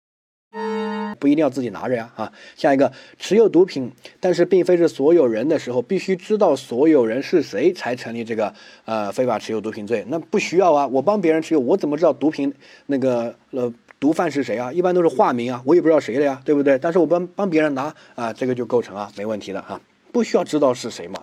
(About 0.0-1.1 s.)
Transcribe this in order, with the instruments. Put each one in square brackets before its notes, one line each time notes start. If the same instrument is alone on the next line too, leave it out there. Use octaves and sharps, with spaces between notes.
[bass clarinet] G#3 [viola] A4 A#5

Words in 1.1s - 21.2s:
不一定要自己拿着呀啊。下一个，持有毒品，但是并非是所有人的时候，必须知道所有人是谁才成立这个呃非法持有毒品罪。那不需要啊，我帮别人持有，我怎么知道毒品那个呃毒贩是谁啊？一般都是化名啊，我也不知道谁的呀，对不对？但是我帮帮别人拿啊，这个就构成啊，没问题的哈。不需要知道是谁嘛？